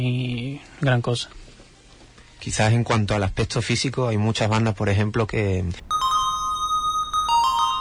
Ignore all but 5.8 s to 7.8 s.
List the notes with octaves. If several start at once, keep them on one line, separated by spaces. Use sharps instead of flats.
D#6
C6
D#6
D#6
A#5
C6
D#6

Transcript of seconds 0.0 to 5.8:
ni gran cosa. Quizás en cuanto al aspecto físico, hay muchas bandas, por ejemplo, que,